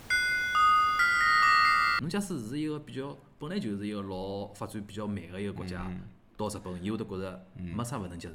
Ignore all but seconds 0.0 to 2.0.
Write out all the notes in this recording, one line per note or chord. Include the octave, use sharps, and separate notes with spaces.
F#6 C7
D#6
F6 B6
A#6
D6 A#6
C7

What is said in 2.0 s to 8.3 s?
侬假使是一个比较本来就是一个老发展比较慢个一个国家，到日本，伊会得觉着没啥勿能接受。